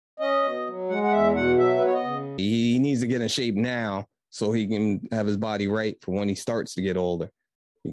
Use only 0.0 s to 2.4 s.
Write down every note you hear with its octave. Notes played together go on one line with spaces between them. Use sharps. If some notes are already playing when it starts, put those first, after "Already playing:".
C#4 D#5
B2
F#3
G#3 F#5
F#5
E2 E5
B2 F#5
F#3 E5
B4
B3 C#5
D#5
C#3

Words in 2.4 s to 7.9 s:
He needs to get in shape now so he can have his body right for when he starts to get older. Yeah.